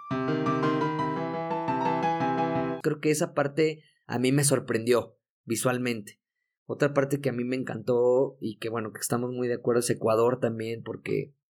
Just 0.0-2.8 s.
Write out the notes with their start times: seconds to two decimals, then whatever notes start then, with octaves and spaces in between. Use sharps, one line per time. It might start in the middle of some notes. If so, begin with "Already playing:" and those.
Already playing: D6
0.11 C3
0.28 D#3
0.46 C3 D6
0.63 D#3 C6
0.81 D#3 B5
0.99 C3 B5
1.16 E3
1.34 E3
1.50 E3 A5
1.68 C3 A5
1.81 A#5
1.85 E3 A5
2.03 E3 G#5
2.20 C3 G#5
2.38 E3 G#5
2.55 C3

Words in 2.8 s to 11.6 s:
creo que esa parte a mí me sorprendió visualmente. Otra parte que a mí me encantó y que bueno, que estamos muy de acuerdo es Ecuador también, porque